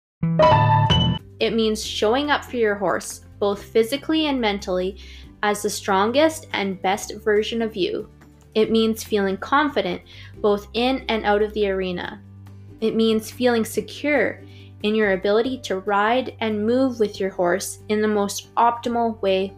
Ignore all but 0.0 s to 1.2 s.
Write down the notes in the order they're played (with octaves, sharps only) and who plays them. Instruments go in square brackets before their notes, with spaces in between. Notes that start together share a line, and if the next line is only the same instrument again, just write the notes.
[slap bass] E3
[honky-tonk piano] D#5 B5
[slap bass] A2 D3 [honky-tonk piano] A5
[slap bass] E1 E3 F3 [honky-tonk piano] F#7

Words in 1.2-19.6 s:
It means showing up for your horse, both physically and mentally, as the strongest and best version of you. It means feeling confident both in and out of the arena. It means feeling secure in your ability to ride and move with your horse in the most optimal way